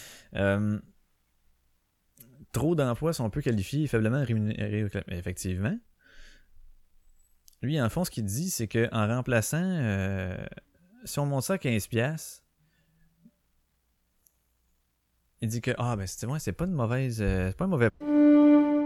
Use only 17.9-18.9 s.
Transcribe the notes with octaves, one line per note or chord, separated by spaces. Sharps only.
D4